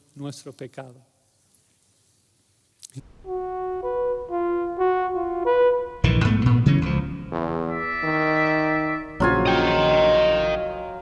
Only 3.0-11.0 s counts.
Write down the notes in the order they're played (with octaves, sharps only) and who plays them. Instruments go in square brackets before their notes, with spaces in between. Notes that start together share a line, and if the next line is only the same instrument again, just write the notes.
[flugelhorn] F#4
B4
F4
F#4
F4
B4
[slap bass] A#1 G#2 D#3 E3
G#2 A3 B3
A#2 B3
C#3 E3 F#3 C#4
C#2 F3
[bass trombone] E2
[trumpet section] D5 E5
[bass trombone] D#3
[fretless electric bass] A#1 C#3 F3 [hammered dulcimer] F#3 F4 G#5
[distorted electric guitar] D#5 G5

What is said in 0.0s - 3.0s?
nuestro pecado. Y